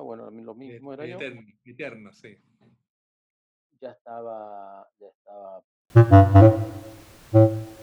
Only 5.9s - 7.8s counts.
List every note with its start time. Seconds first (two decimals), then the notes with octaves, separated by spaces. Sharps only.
5.96 A#2
6.11 G2
6.35 G2
6.41 A2
7.34 A2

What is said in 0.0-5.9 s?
Bueno, a mí lo mismo era yo. Eterno, sí. Ya estaba, ya estaba